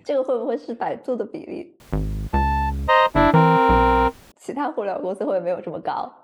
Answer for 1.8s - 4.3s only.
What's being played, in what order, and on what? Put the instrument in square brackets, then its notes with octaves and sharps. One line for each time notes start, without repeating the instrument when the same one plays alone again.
[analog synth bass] G#1
[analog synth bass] C#2 [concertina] A5
[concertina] C5 D#5 A#5
[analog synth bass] G1 [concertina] D4 E4
[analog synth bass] E3 [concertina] C4 A#4
[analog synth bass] B1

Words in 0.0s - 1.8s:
这个会不会是百度的比例？